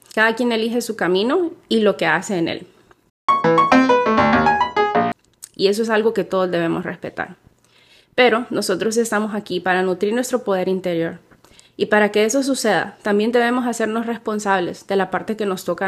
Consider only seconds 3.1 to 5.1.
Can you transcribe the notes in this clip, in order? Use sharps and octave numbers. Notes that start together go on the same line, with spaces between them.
C#6
E3
C#6
C4
B4
A3
D2
D#2
G#5
B5
G#4
A#1